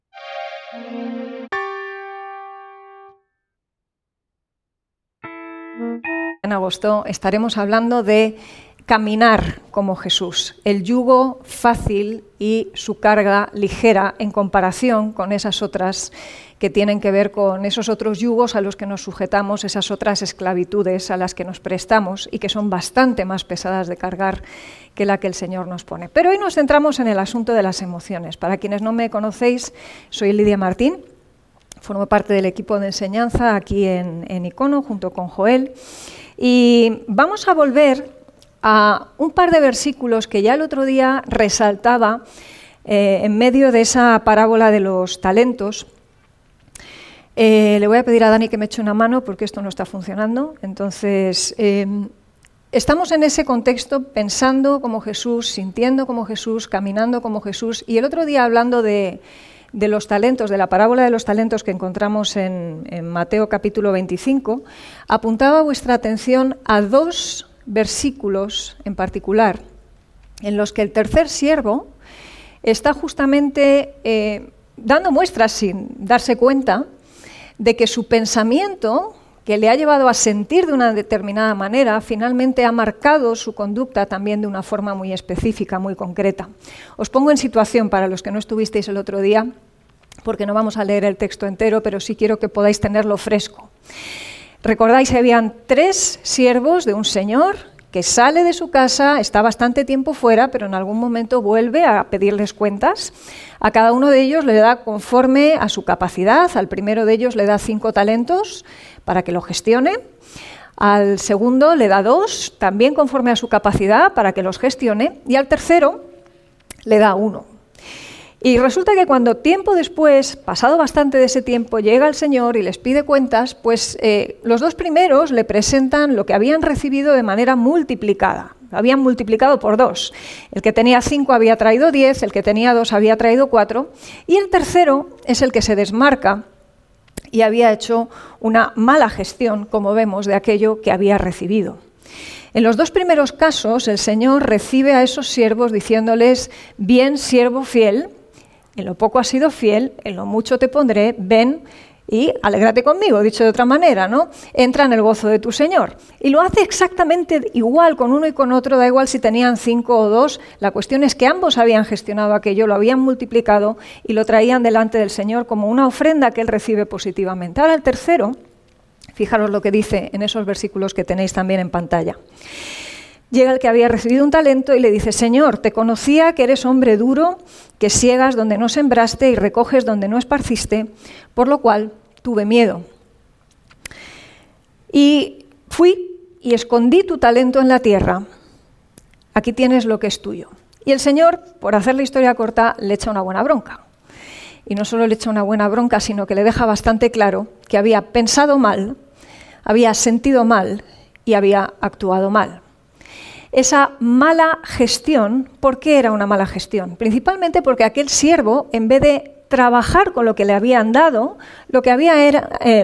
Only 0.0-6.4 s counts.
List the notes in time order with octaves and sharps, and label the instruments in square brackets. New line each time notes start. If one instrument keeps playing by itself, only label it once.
[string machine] C#5 D#5 F5 G5
A#3 C4
[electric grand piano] G4 G5 C#6 A6
[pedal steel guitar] E4 A4
[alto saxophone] A#3
[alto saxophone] E4 [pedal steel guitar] G#5 A#5